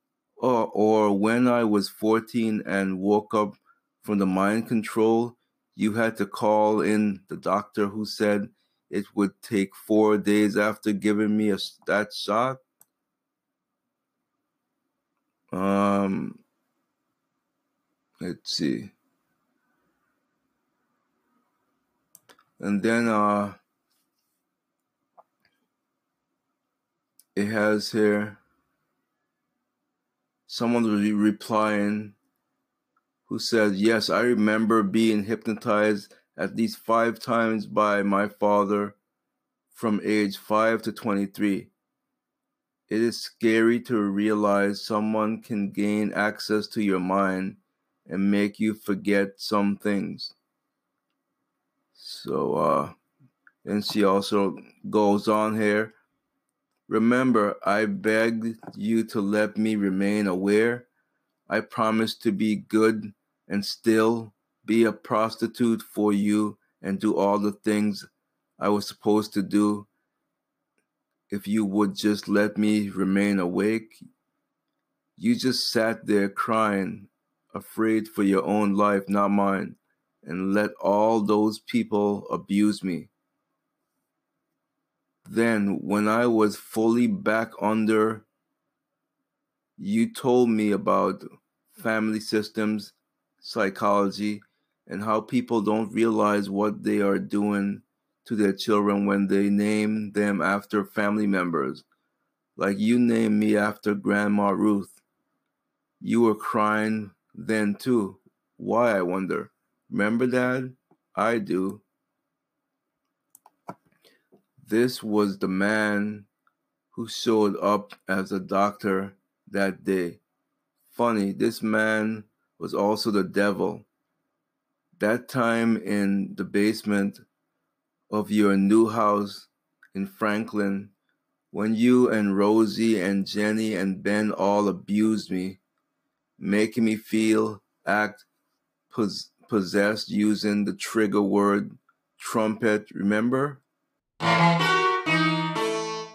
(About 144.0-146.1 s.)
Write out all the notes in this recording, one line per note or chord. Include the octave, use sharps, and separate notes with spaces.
E2 A2 A#3
E3
F#4 G4 A#4
E3 D#4
A3 E4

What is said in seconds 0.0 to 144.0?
or, or when i was 14 and woke up from the mind control you had to call in the doctor who said it would take four days after giving me a, that shot um, let's see. And then uh it has here someone re- replying who says, Yes, I remember being hypnotized at least five times by my father from age 5 to 23. It is scary to realize someone can gain access to your mind and make you forget some things. So, uh, and she also goes on here. Remember, I begged you to let me remain aware. I promised to be good and still be a prostitute for you and do all the things I was supposed to do if you would just let me remain awake. You just sat there crying, afraid for your own life, not mine, and let all those people abuse me. Then, when I was fully back under, you told me about family systems, psychology, and how people don't realize what they are doing to their children when they name them after family members. Like you named me after Grandma Ruth. You were crying then too. Why, I wonder. Remember, Dad? I do. This was the man who showed up as a doctor that day. Funny, this man was also the devil. That time in the basement of your new house in Franklin, when you and Rosie and Jenny and Ben all abused me, making me feel act pos- possessed using the trigger word trumpet. Remember?